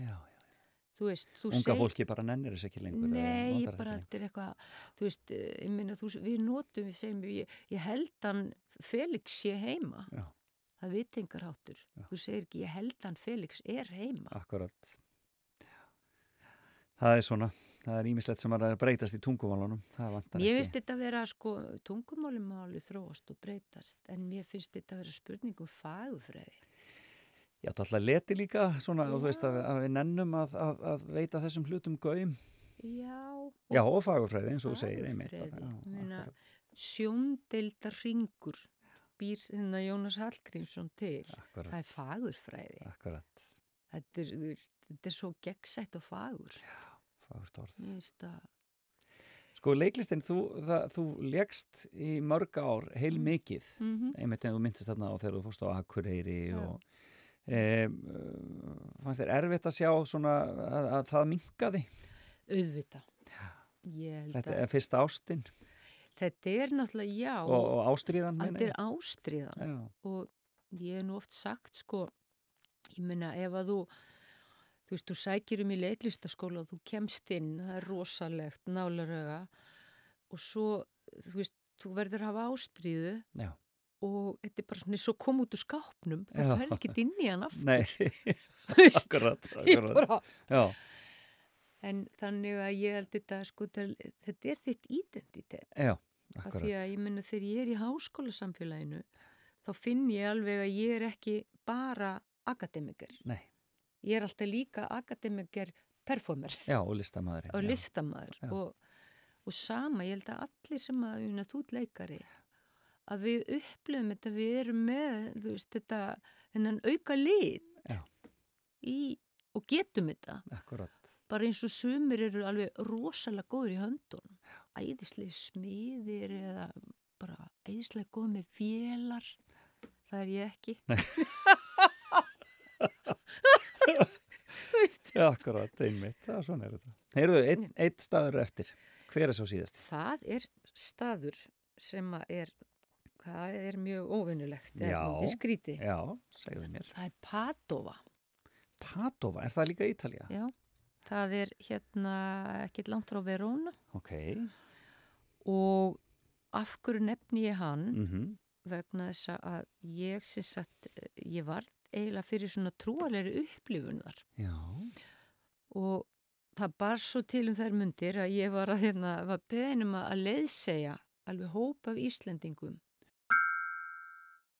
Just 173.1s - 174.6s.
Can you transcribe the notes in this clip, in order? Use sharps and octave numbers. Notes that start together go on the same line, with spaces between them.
E6 F6 G6 C7 C#7